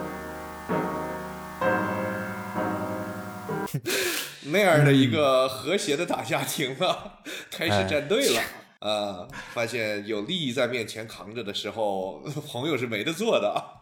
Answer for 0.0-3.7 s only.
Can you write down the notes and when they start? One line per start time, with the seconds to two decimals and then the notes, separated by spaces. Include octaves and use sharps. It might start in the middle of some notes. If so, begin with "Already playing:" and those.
Already playing: D#2 D#3 F#3 C4 D#4
0.69 D#2 D#3 F#3 C4 D#4
1.61 A1 G2 F#3 C4 D#4 C5
2.55 A1 G2 F#3 C4 D#4
3.49 D#3 G3